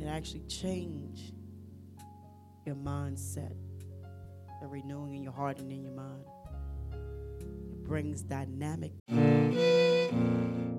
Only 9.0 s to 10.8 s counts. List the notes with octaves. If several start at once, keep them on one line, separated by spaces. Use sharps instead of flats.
A#2 D3
F3 B4
F2 A#2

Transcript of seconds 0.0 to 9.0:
it actually change your mindset, the renewing in your heart and in your mind. It brings dynamic